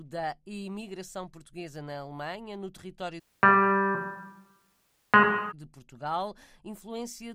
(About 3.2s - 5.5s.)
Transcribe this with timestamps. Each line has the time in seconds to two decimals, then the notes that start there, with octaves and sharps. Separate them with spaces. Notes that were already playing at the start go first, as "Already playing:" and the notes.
3.43 G3
5.14 G#3